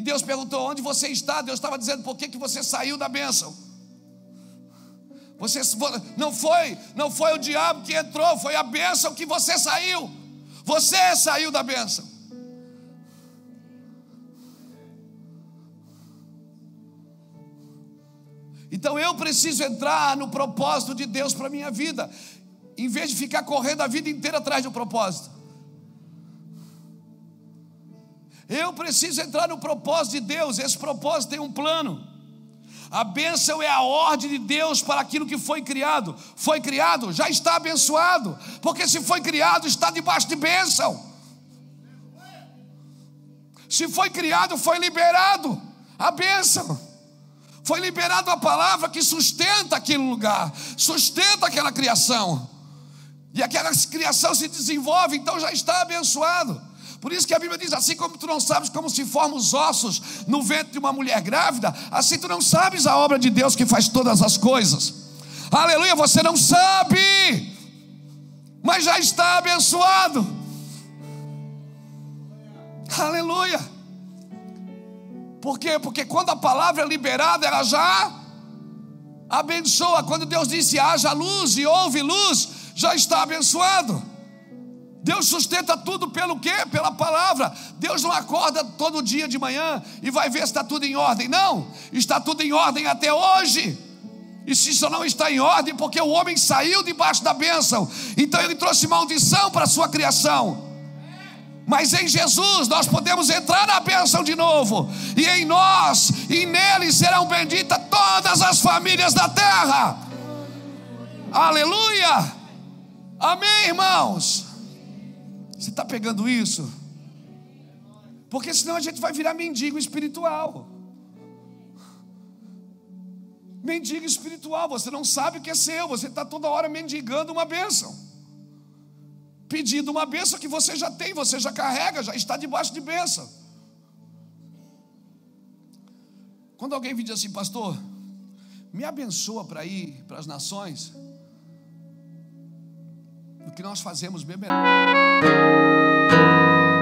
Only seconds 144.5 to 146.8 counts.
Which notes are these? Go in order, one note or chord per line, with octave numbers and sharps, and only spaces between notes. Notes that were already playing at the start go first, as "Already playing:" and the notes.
Already playing: F#3 C#4 E4
B4
B4
C#5
D#3 F#3 C#4 G#4 D#5
F#2 E3 B3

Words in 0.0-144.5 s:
Deus perguntou: Onde você está? Deus estava dizendo: Por que, que você saiu da bênção? Você não foi, não foi o diabo que entrou, foi a bênção que você saiu. Você saiu da bênção. Então eu preciso entrar no propósito de Deus para minha vida, em vez de ficar correndo a vida inteira atrás do propósito. Eu preciso entrar no propósito de Deus, esse propósito tem um plano. A bênção é a ordem de Deus para aquilo que foi criado. Foi criado, já está abençoado, porque se foi criado, está debaixo de bênção. Se foi criado, foi liberado a bênção. Foi liberado a palavra que sustenta aquele lugar, sustenta aquela criação. E aquela criação se desenvolve, então já está abençoado. Por isso que a Bíblia diz: assim como tu não sabes como se formam os ossos no ventre de uma mulher grávida, assim tu não sabes a obra de Deus que faz todas as coisas. Aleluia, você não sabe, mas já está abençoado. Aleluia. Por quê? Porque quando a palavra é liberada, ela já abençoa. Quando Deus disse haja luz e houve luz, já está abençoado. Deus sustenta tudo pelo quê? Pela palavra. Deus não acorda todo dia de manhã e vai ver se está tudo em ordem. Não, está tudo em ordem até hoje. E se isso não está em ordem, porque o homem saiu debaixo da bênção, então ele trouxe maldição para a sua criação. Mas em Jesus nós podemos entrar na bênção de novo, e em nós e nele serão benditas todas as famílias da terra. Aleluia! Amém, irmãos? Você está pegando isso? Porque senão a gente vai virar mendigo espiritual. Mendigo espiritual, você não sabe o que é seu, você está toda hora mendigando uma bênção, pedindo uma bênção que você já tem, você já carrega, já está debaixo de bênção. Quando alguém me diz assim, pastor, me abençoa para ir para as nações, o que nós fazemos mesmo é